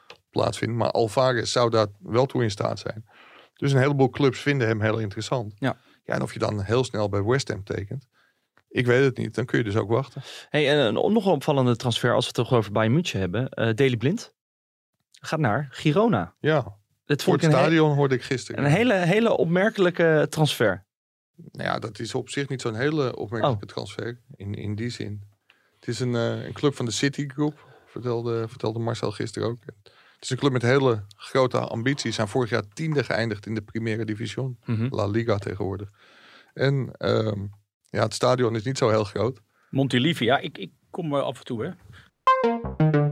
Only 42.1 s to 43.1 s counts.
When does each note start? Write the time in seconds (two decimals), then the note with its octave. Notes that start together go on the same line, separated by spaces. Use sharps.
42.27 C5
42.44 A#3
42.64 C2
42.80 D#3
42.94 D3